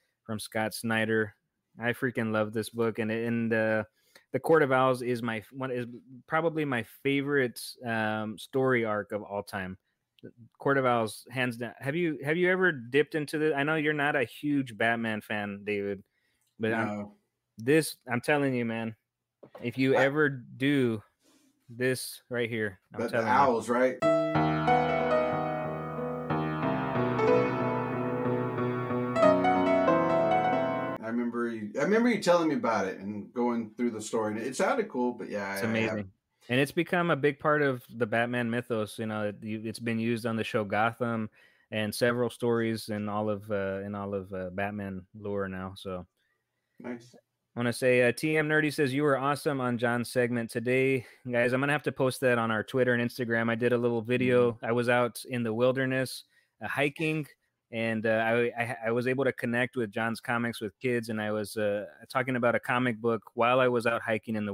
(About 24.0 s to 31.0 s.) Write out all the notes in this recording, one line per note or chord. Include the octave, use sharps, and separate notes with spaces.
D#3 E5
D#2
B3 F#5
E5
B3
D#5
D#2
D#2
B3
D#2
C2
B2
A4
C2 B4
B2
B2
B2
B2
B2
E5
F#2 D#5
F#5
F#2
E5
E3 C5
E5
A3
F#5
F#5
C4 E5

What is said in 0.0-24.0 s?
from Scott Snyder. I freaking love this book, and and uh, the Court of Owls is my one is probably my favorite um, story arc of all time. Court of Owls, hands down. Have you have you ever dipped into the? I know you're not a huge Batman fan, David, but I'm, this I'm telling you, man. If you I- ever do this right here, I'm But the telling you, owls, right?